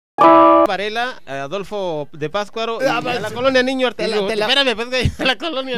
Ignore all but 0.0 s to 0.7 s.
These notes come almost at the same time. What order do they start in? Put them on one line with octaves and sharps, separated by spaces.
G#5 D5 E4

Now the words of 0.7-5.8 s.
Varela, Adolfo de Páscuaro y Ah, a la pues, colonia Niño la- Espérame, pues, a la colonia